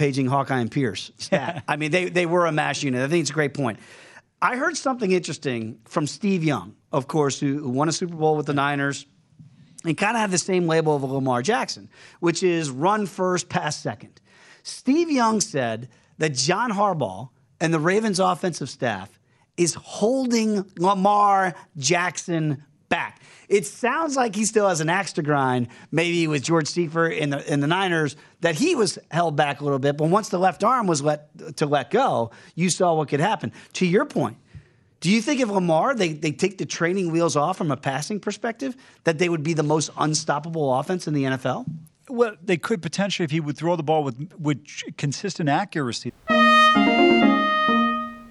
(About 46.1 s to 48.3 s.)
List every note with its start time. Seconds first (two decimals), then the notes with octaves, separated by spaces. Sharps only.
46.30 A#3 D#5
46.75 G#3 C#4 F5
46.87 A#3 D#4
46.98 C#4 F4
47.10 A#3 D#4
47.22 G#3 C#4 D#5
47.68 A#3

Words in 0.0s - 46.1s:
paging Hawkeye and Pierce, stat. I mean, they they were a mash unit. I think it's a great point. I heard something interesting from Steve Young, of course, who, who won a Super Bowl with the Niners and kind of had the same label of Lamar Jackson, which is run first, pass second. Steve Young said that John Harbaugh and the Ravens offensive staff is holding Lamar Jackson back. It sounds like he still has an axe to grind, maybe with George Seifert in the in the Niners, that he was held back a little bit. But once the left arm was let to let go, you saw what could happen. To your point, do you think if Lamar they, they take the training wheels off from a passing perspective, that they would be the most unstoppable offense in the NFL? Well, they could potentially if he would throw the ball with with consistent accuracy.